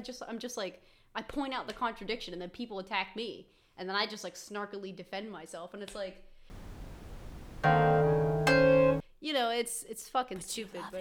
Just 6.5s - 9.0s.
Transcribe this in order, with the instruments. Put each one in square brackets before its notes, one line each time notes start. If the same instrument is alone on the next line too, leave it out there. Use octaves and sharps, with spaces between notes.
[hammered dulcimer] D3 [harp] D#3 [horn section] A#3 C4 F5
[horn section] C#3 [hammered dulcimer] E4 G#5
[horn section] C#4 [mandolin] C5 [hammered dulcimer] A5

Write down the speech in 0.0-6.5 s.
just I'm just like I point out the contradiction, and then people attack me, and then I just like snarkily defend myself, and it's like,